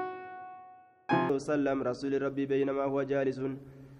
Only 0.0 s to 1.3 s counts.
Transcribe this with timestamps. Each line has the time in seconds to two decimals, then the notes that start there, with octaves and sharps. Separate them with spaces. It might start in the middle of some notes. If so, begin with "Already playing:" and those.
Already playing: F#4
1.09 C3 F3 G#5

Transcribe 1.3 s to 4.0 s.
وسلم رسول ربي بينما هو جالس.